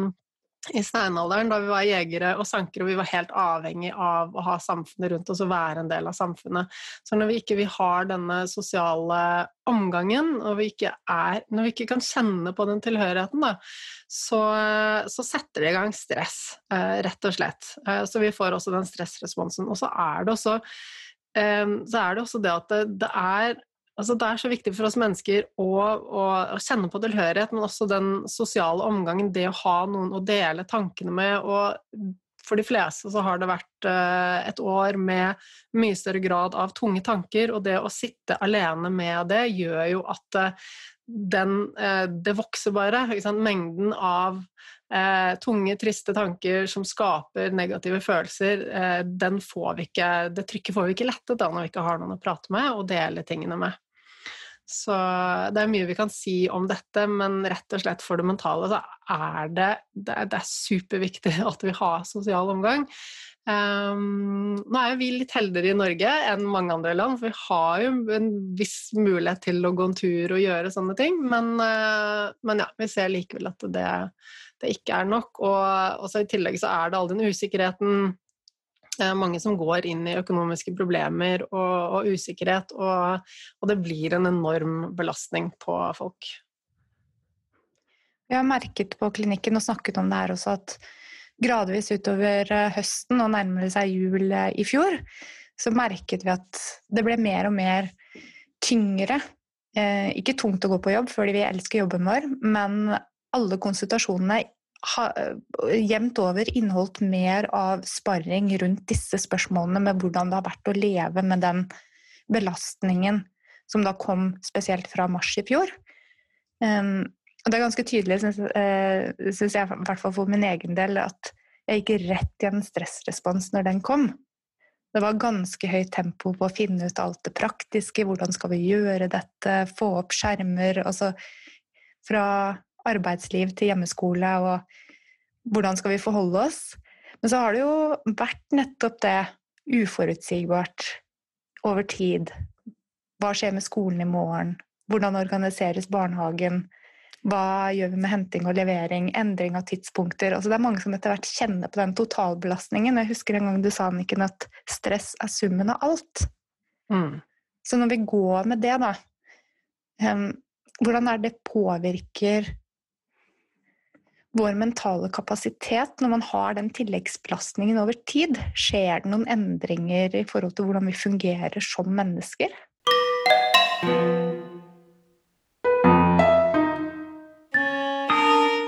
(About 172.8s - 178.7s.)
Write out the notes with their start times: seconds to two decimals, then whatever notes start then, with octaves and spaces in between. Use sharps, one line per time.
172.87 B4 D6 A#6
173.26 D#5 F#5
173.54 F5 C6 E7
173.83 F3 B3
175.64 B4
175.84 F2
176.19 E5
176.54 D#4
177.54 C#4 A6
178.10 D4 A#4 D#6